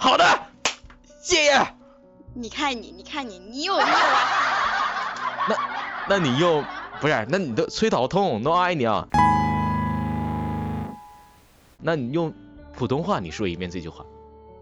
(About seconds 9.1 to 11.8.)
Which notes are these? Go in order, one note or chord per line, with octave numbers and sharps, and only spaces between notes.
D#2 G#2 G#5 B5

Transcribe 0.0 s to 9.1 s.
好的，谢谢。你看你，你看你，你有。那那你用不是？那你的崔导痛，我爱你啊？